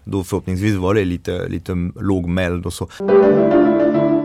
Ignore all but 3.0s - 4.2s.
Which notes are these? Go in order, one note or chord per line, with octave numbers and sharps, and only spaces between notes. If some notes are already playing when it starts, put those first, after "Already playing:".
Already playing: G3
A3 G4 B4
D4
D3
E4
A3 D4 F4
E4
A3
D4
D3 E4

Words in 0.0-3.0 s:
Då förhoppningsvis var det lite, lite lågmäld och så.